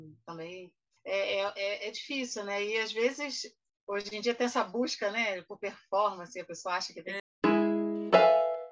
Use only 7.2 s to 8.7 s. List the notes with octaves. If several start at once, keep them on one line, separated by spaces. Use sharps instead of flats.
G#3 E4 G#4
A4 B4 E5 F5 G#5